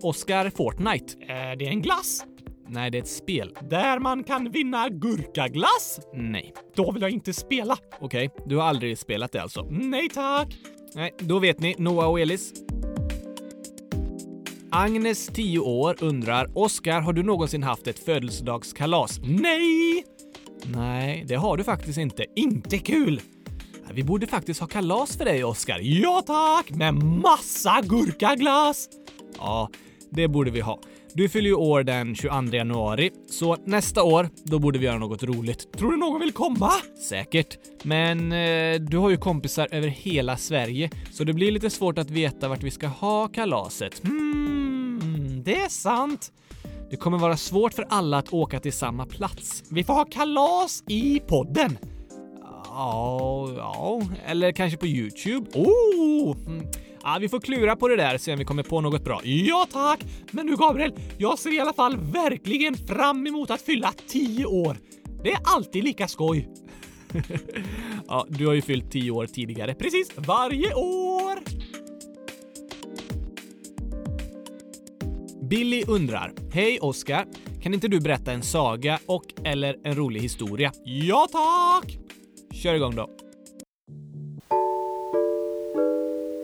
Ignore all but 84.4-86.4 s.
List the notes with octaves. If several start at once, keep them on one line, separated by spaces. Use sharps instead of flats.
F#4 A4 D5 A5
F4 A4 D5
D#4 G#4 B4 D5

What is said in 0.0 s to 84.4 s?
Oscar Fortnite? Eh, är det en glass? Nej, det är ett spel. Där man kan vinna gurkaglass? Nej. Då vill jag inte spela. Okej, du har aldrig spelat det alltså? Nej tack! Nej, då vet ni, Noah och Elis. Agnes, 10 år, undrar Oscar, har du någonsin haft ett födelsedagskalas? Nej! Nej, det har du faktiskt inte. Inte kul! Vi borde faktiskt ha kalas för dig, Oscar. Ja tack! Med massa gurkaglass! Ja, det borde vi ha. Du fyller ju år den 22 januari, så nästa år, då borde vi göra något roligt. Tror du någon vill komma? Säkert. Men eh, du har ju kompisar över hela Sverige, så det blir lite svårt att veta vart vi ska ha kalaset. Hmm, det är sant. Det kommer vara svårt för alla att åka till samma plats. Vi får ha kalas i podden. Ja, ja, eller kanske på Youtube. Oh! Hmm. Ja, vi får klura på det där, se om vi kommer på något bra. Ja tack! Men nu Gabriel, jag ser i alla fall verkligen fram emot att fylla 10 år. Det är alltid lika skoj. Ja, du har ju fyllt 10 år tidigare. Precis, varje år! Billy undrar. Hej Oscar, kan inte du berätta en saga och eller en rolig historia? Ja tack! Kör igång då.